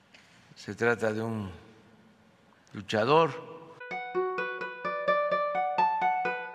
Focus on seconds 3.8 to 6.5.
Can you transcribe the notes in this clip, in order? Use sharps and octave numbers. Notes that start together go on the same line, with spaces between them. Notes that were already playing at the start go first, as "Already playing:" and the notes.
Already playing: B4
F#5
F#4
B4
B4
D5
D5
D5
F#5
A5
F#5
B4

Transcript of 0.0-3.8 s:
Se trata de un luchador